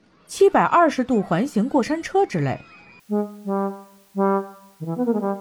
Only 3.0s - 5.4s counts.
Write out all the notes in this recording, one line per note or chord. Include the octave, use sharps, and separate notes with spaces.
G#3
G3
G3
D#3
E3
B3
A#3
G#3
G3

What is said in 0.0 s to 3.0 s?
七百二十度环形过山车之类，